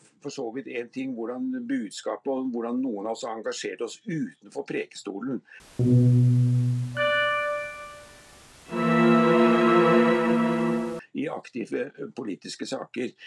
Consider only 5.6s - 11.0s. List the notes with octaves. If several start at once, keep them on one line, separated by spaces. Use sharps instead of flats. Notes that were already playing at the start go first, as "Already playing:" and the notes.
B2
D5 F#6
E3 F3 A#3 E5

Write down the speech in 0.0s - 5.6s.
for så vidt én ting. Hvordan budskapet og hvordan noen av oss har engasjert oss utenfor prekestolen